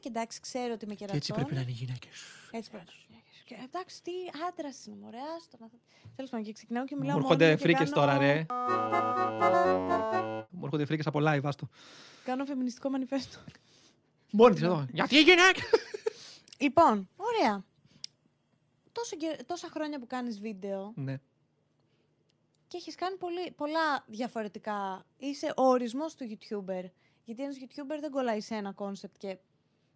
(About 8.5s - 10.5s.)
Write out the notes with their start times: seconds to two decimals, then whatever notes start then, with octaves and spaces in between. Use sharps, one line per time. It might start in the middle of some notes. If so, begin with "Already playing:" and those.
Already playing: B3
8.68 A2 F#4
8.91 B3 F4 G#4
9.16 A2 F#4
9.40 F#3 F4 G#4
9.52 F4
9.64 F#2 F#4
9.88 A3 F4
10.12 A2 F#4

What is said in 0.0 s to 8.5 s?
Και εντάξει, ξέρω ότι με Και κερατώνει. έτσι πρέπει να είναι οι γυναίκες. Έτσι πρέπει να είναι. Και Εντάξει, τι άντρας είναι, μωρέ, άστο να. Τέλος πάντων, και ξεκινάω και Μου μιλάω. έρχονται μόνη μου και φρίκες κάνω- τώρα, ρε.